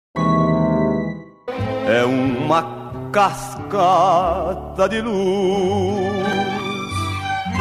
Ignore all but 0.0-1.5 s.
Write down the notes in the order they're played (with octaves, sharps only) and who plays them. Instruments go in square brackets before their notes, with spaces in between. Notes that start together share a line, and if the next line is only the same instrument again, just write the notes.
[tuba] D#2 [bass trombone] C3 [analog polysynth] E3 G#3 B6 [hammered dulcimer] B5 C#6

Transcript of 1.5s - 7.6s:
é uma cascata de luz.